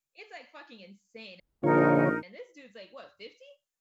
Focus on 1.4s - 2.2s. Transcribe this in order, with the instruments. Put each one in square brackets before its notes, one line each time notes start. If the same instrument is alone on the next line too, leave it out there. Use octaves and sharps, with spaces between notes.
[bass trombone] A#1 [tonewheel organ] D3 F4 C#5 [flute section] D#4 A#4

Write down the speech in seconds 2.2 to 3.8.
And this dude's like what fifty?